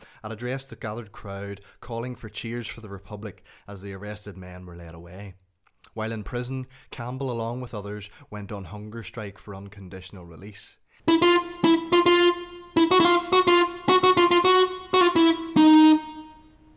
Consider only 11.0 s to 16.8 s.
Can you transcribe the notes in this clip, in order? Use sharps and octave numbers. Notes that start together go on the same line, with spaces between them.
E4
F4
E4
F4
F4
E4
F#4
E4
F4
F#4
F4
F#4
F#4
F4
F4
F#4
F#4
F4
E4
D#4